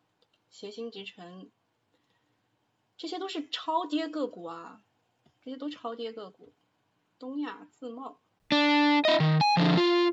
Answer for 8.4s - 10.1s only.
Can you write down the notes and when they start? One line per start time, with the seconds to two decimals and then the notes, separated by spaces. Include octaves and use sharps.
8.52 D4
9.05 E4 D#5
9.20 D#3
9.41 G#5
9.57 D3 F3
9.77 F4